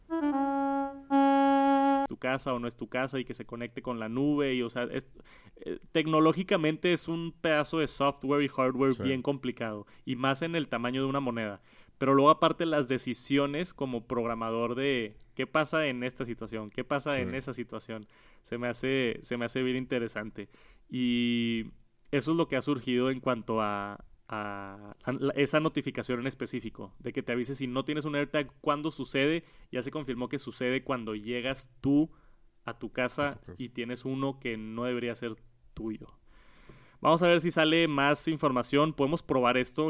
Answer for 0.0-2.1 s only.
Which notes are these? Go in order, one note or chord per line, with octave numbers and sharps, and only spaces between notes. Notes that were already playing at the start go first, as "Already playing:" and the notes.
E4
D4
C#4
C#4